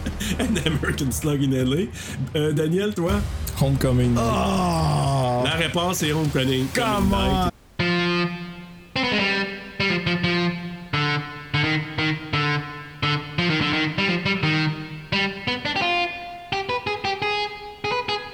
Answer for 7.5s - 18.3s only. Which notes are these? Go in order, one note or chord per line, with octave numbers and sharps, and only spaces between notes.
F3
C4
B3
G#3
G3
G3
F3
F3
F3
D3
D3
D#3
D#3
D3
D3
F3
D#3
D3
D#3
G3
F3
G3
D#3
G3
B3
D4
G4
F4
G4
B4
G#4
G4
G#4
G#4
B4
G#4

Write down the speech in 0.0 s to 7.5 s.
An American Slug in LA. Euh, Daniel, toi? Homecoming. Oh! La réponse est Homecoming Come Night.